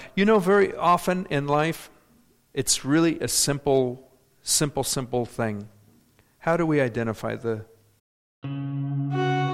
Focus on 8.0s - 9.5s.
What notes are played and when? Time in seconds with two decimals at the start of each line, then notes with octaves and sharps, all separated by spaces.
8.44 C#3
9.12 F#4 F#5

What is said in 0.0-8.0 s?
You know, very often in life, it's really a simple, simple, simple thing. How do we identify the